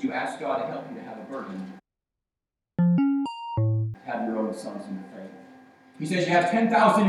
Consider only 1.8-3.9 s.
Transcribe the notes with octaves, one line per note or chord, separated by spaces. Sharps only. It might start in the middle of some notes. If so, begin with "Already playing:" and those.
F3
C#4
A#5
A2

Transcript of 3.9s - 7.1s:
to have your own sons in the faith? He says you have 10,000